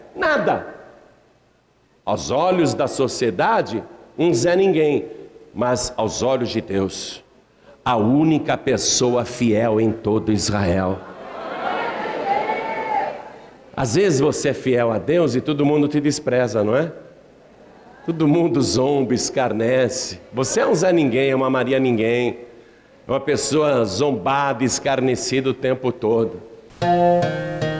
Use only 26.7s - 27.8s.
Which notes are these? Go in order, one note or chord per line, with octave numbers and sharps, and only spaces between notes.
F3
D#3
D#3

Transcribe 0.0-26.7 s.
Nada. Aos olhos da sociedade, um Zé Ninguém, mas aos olhos de Deus, a única pessoa fiel em todo Israel. Às vezes você é fiel a Deus e todo mundo te despreza, não é? Todo mundo zomba, escarnece. Você é um Zé Ninguém, é uma Maria Ninguém. É uma pessoa zombada, escarnecida o tempo todo.